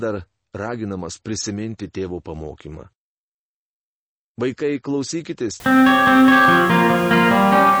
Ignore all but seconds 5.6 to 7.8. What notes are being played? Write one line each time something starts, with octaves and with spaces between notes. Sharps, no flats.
C4
G4 C#5
C4
G4 C#5
F3
A#3 F4
F3
A#3 F4
G3
C#4 G4